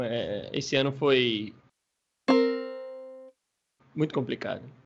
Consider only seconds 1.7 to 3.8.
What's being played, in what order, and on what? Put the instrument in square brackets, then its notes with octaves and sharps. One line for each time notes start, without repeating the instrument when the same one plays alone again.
[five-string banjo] C4 A#4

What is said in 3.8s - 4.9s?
muito complicado.